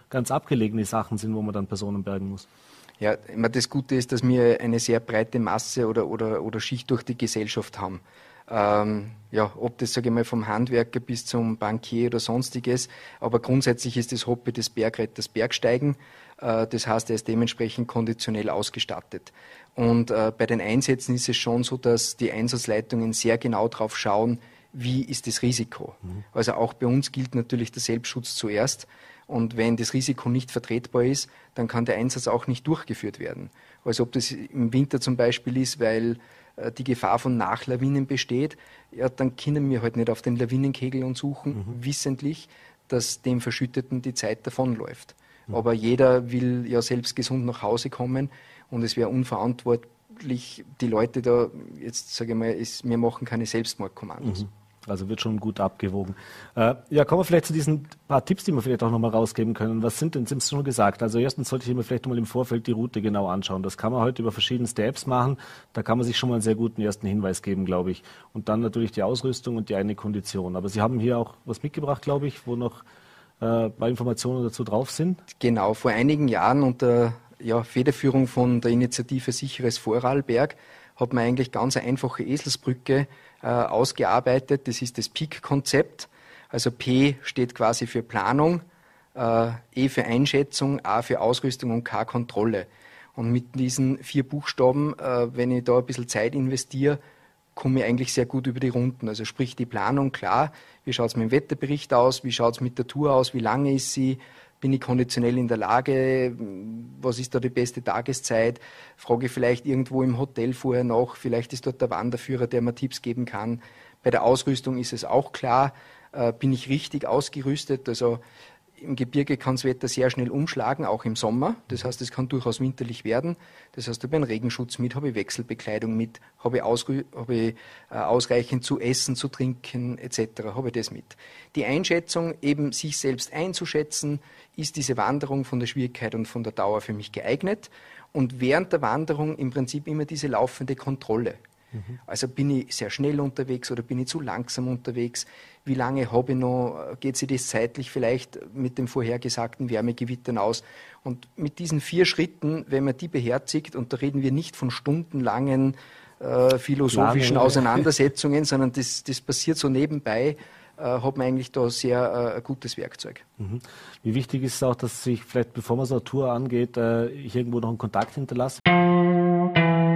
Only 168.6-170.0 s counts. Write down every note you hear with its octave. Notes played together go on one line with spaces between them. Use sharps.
F3
E3